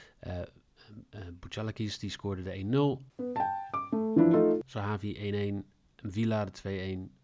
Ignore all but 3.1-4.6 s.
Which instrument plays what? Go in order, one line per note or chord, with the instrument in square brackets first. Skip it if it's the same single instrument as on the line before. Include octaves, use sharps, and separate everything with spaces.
[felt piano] B3
G5 A5
D6
A3
E3 F3 D4 E4
A3 D#4 F4 A4